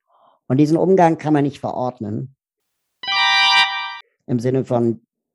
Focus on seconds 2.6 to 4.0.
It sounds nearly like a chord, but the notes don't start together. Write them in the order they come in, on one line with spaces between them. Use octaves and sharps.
B5 G5 D6 A#5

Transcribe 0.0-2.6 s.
Und diesen Umgang kann man nicht verordnen,